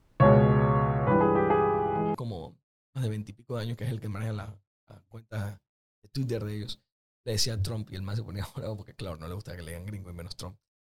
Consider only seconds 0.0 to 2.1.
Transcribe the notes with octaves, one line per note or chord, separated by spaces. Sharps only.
C#2 B2 G#3 C#5
G2 E3 G3 B4
G#4
G4
G#4
E3 G#3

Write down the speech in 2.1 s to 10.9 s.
como más de veintipico de años, que es el que maneja la, la cuenta de Twitter de ellos. Le decía Trump y el más se ponía bravo porque, claro, no le gusta que le digan gringo y menos Trump.